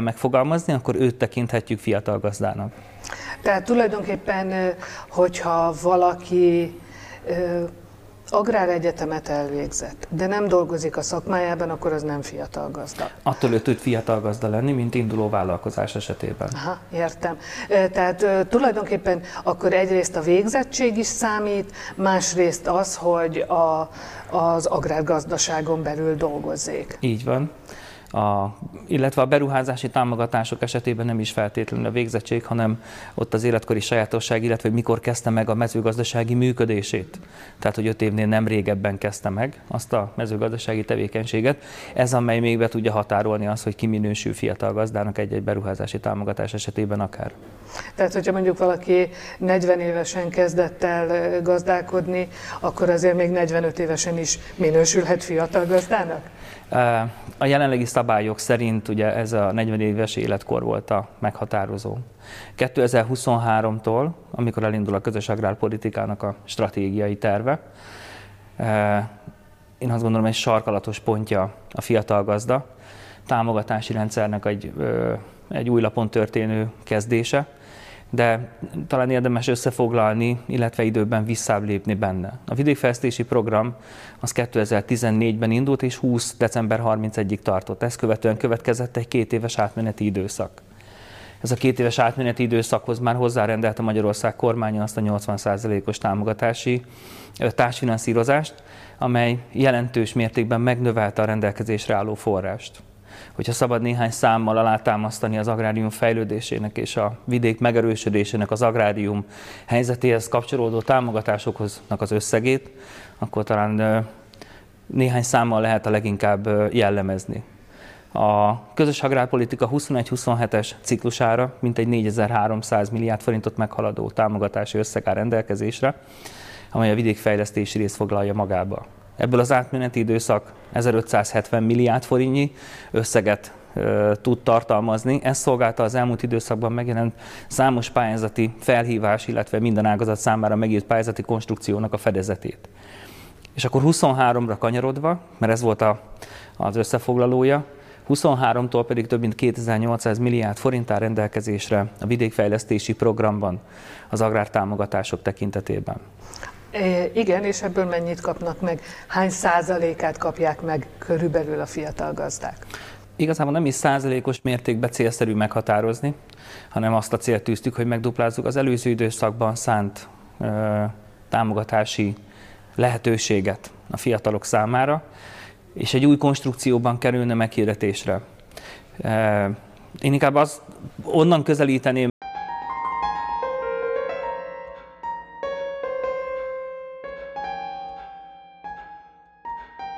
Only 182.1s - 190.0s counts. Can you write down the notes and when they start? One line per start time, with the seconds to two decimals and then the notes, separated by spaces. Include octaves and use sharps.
182.22 G5
182.35 G#5
182.48 A#5
182.62 A#5
182.70 C6
182.77 A#5
182.85 C6
182.92 A#5
183.03 G#5
183.15 A#5
183.29 A#5
183.43 C5
183.62 A#4
183.82 C5
183.96 C#5
184.09 E5
184.23 A#5
185.03 A#5
185.43 C#5
185.83 C5
186.04 C5
187.04 C#5
187.36 G#5
187.44 G5
188.64 G#5
189.45 A#5
189.79 G5